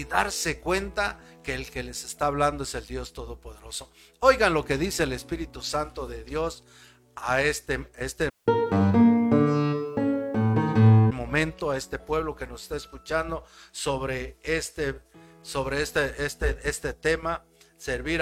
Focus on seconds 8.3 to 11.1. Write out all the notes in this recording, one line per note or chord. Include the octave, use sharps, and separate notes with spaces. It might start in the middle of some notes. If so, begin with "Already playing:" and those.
A#4
G2
A#3
D3
C#4
A2
D#3
A2